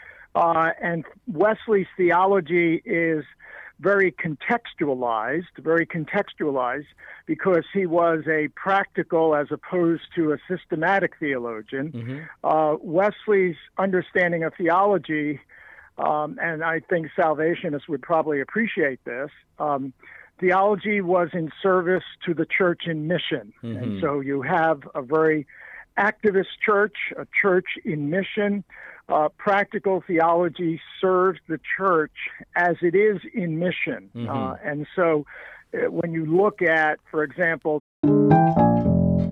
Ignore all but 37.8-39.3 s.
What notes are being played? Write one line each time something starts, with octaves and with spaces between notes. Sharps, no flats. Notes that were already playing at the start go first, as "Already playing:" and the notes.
D3 G#3
E3 G5
A#1 G#5
F1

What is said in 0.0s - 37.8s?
Uh, and Wesley's theology is very contextualized, very contextualized because he was a practical as opposed to a systematic theologian. Mm-hmm. Uh, Wesley's understanding of theology, um, and I think Salvationists would probably appreciate this, um, theology was in service to the church in mission. Mm-hmm. And so you have a very activist church, a church in mission. Uh, practical theology serves the church as it is in mission. Mm-hmm. Uh, and so uh, when you look at, for example,